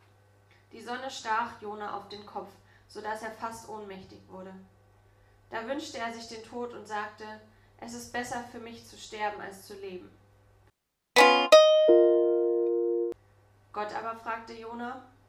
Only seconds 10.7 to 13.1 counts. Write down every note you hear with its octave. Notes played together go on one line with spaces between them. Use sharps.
B3 C#4 F4
D#5
F4 A#4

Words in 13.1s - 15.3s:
Gott aber fragte Jona,